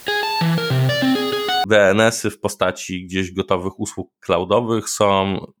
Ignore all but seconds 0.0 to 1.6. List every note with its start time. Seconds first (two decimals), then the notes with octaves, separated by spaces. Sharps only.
0.08 G#4
0.23 A5
0.41 E3
0.58 A#4
0.70 C3
0.89 D5
1.02 C4
1.15 G#4
1.33 G#4
1.48 F#5